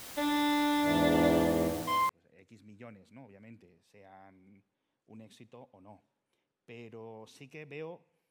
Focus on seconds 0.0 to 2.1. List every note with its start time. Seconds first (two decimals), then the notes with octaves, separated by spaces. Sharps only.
0.17 D4
0.82 E2 G#2 E3
1.87 C6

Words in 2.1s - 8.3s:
pues, X millones, ¿no? Obviamente, sean un éxito o no. Pero sí que veo